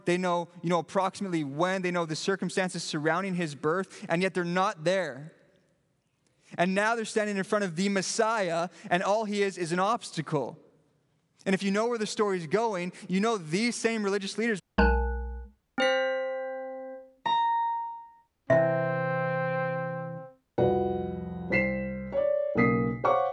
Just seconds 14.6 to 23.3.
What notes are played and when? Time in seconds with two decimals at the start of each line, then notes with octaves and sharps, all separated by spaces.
14.78 B1 G#3 A#4 G#5 A5 F#6
15.78 C4 C5 B6
17.26 A#5
18.50 C3 E3 C4 E5
20.58 C2 F2 F3 F#4 B4 F#5
21.50 C2 C5 B6 C7 E7
22.12 C#5 D5
22.55 B1 C#3 A#3 D#6 B6 C7
23.04 C5 C#5 F5 F#5 C#6 D6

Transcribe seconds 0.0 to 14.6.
They know, you know, approximately when. They know the circumstances surrounding his birth, and yet they're not there. And now they're standing in front of the Messiah, and all he is is an obstacle. And if you know where the story is going, you know these same religious leaders